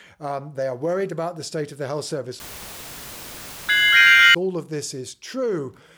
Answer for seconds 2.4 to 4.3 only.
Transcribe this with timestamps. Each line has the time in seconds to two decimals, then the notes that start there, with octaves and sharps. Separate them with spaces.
3.69 F#6 G#6 C7 F#7
3.93 F6 G6 A#6 C7 D7 D#7
4.07 F7
4.19 F6 F#6 B6 F#7